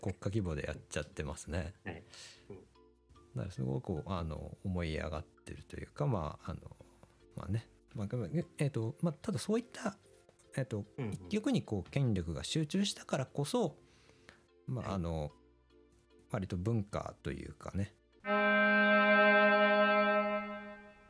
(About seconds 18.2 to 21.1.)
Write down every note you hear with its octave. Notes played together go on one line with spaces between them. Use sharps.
G#3 C4